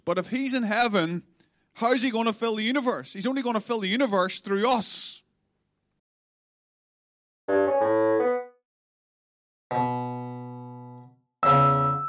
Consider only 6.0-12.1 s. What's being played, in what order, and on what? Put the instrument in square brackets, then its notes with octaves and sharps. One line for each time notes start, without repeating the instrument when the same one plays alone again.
[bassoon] G2
C#4
A2
B3
[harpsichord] B2
[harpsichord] E2 C#3 [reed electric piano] E6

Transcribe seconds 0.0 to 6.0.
But if he's in heaven, how's he going to fill the universe? He's only going to fill the universe through us.